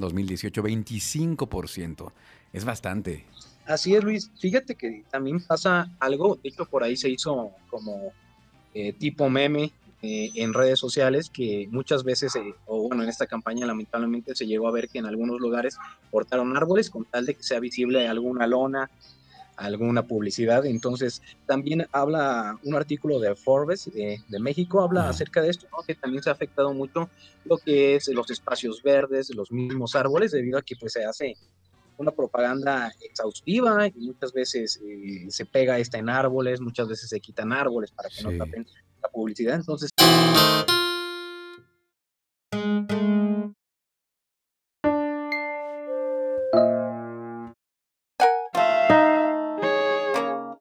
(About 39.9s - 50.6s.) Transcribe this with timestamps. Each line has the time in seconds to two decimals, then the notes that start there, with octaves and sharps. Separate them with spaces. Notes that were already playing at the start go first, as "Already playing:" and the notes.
39.98 B1 E3 E4 C5 F#5 G5
40.35 D#3 A3 C5
40.68 F4
42.52 G#3
42.89 G#3 A3
44.84 D4
45.32 C7
45.87 C5
46.53 A#2 D#5 E5
48.20 A#4 F#5 G#5
48.55 A3 F4 E5 F5
48.90 D#4
49.59 G#4 C#5
50.14 C#3 A#3 A#5